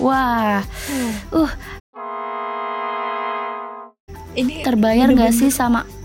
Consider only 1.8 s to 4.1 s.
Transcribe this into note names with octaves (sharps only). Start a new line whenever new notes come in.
A#3 B3 G#4 E5 C6